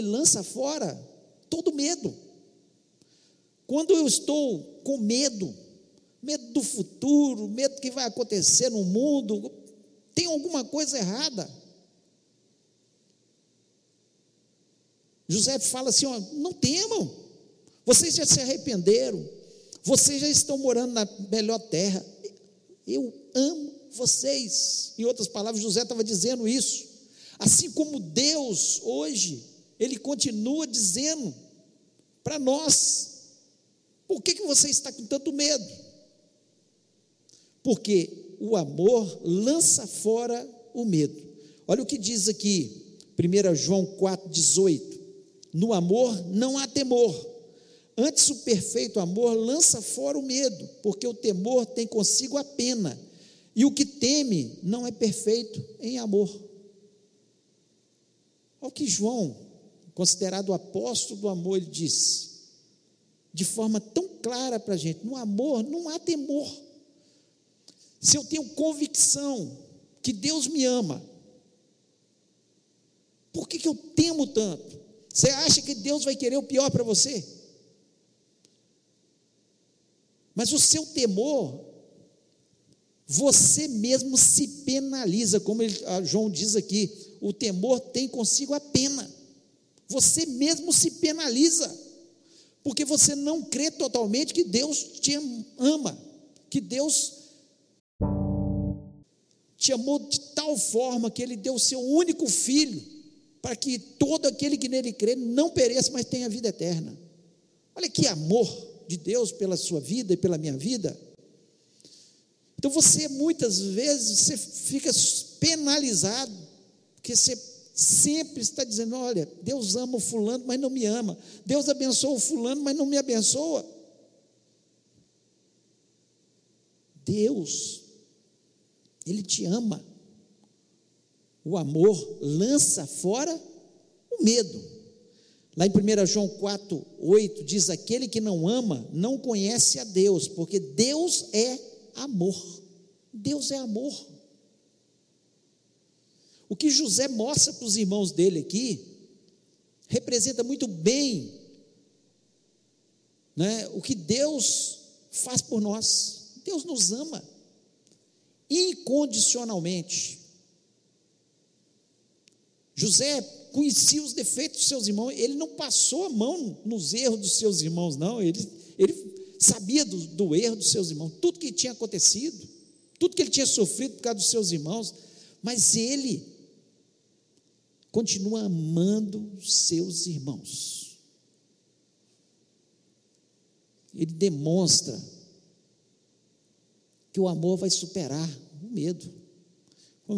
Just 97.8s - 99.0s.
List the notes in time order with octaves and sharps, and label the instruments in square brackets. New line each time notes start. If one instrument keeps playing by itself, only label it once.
[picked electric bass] A#1 F#2 D3 G3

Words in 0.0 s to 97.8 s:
lança fora todo medo. Quando eu estou com medo, medo do futuro, medo do que vai acontecer no mundo, tem alguma coisa errada. José fala assim: ó, não temam, vocês já se arrependeram, vocês já estão morando na melhor terra. Eu amo vocês. Em outras palavras, José estava dizendo isso. Assim como Deus hoje, Ele continua dizendo para nós: por que, que você está com tanto medo? Porque o amor lança fora o medo. Olha o que diz aqui, 1 João 4,18: No amor não há temor Antes, o perfeito amor lança fora o medo, porque o temor tem consigo a pena, e o que teme não é perfeito em amor. Olha o que João, considerado o apóstolo do amor, ele diz, de forma tão clara para a gente: no amor não há temor. Se eu tenho convicção que Deus me ama, por que, que eu temo tanto? Você acha que Deus vai querer o pior para você? Mas o seu temor, você mesmo se penaliza, como ele, João diz aqui, o temor tem consigo a pena. Você mesmo se penaliza, porque você não crê totalmente que Deus te ama, que Deus